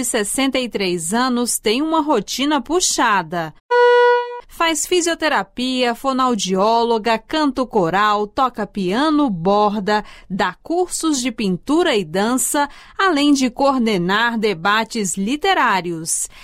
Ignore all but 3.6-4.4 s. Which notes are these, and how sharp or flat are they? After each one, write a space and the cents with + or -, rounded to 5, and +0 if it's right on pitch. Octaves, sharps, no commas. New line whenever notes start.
B4 -30